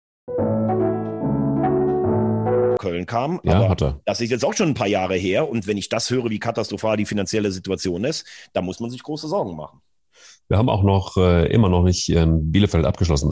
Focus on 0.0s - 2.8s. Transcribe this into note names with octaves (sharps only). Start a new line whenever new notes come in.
B4
A1 A2 A3 A4 C#5
F#4
E4
C#2 C#3 A3
E4
F#4
A1 A2 A3
F#4 B4